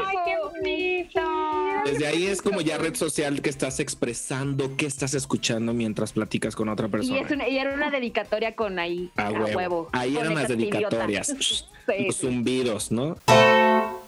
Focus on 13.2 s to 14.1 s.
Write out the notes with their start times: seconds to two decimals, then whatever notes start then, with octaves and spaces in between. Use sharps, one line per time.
13.28 A3 F#4 A4 C5 F5 B5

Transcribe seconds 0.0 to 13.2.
Ay, qué bonito. Desde ahí es como ya red social que estás expresando qué estás escuchando mientras platicas con otra Y, persona. es una- y era una dedicatoria con ahí. A huevo. Ahí Con eran las dedicatorias. Sí, los zumbidos, ¿no?